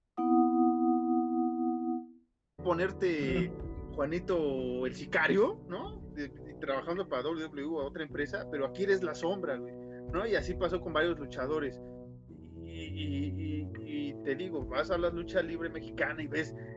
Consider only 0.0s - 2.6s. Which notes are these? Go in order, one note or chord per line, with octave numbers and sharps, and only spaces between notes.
B3 C4 E4 F#5 D#6